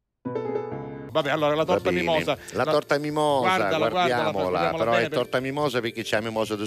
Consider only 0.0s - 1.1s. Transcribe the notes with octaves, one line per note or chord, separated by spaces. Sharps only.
B2 B4
A4
B3 G#4
A4
C#2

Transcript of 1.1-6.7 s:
Vabbè, allora la torta mimosa. La torta mimosa, Guardala, guardiamola, guardiamola però è per- torta mimosa perché c'è mimosa di